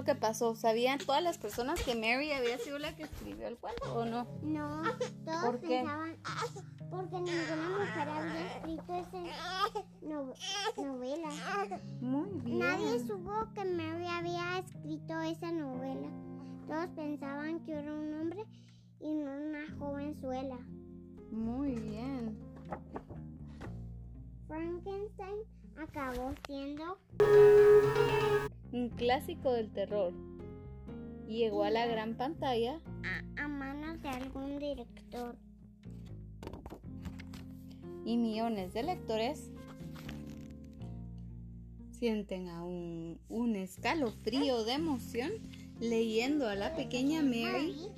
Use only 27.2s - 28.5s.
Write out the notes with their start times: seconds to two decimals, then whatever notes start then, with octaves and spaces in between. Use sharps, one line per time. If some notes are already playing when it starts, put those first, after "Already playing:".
Already playing: C#3 G#4
27.33 F#3
27.58 C#3
27.83 C#3 A4
27.96 A#4
28.08 C#3 A4
28.20 G#4
28.32 C#3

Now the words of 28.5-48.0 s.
Un clásico del terror. Llegó a la gran pantalla a, a manos de algún director. Y millones de lectores sienten aún un escalofrío de emoción leyendo a la pequeña Mary,